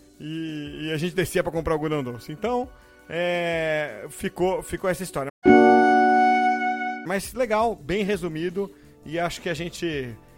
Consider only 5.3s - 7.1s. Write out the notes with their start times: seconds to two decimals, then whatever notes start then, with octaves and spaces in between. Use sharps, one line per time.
5.46 A#3 D4 F#4 F#5